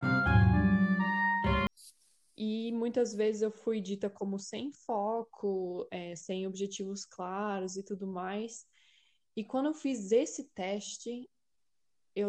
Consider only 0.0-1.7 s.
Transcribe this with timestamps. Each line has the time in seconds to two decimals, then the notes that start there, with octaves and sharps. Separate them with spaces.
0.03 C3 G3 C4 F5
0.26 D#2 G#2 B2 F#3 F4 G5 G#5
0.53 G3 D4 D5
0.99 A#5
1.44 G1 C#2 G3 G#3 F4 C#5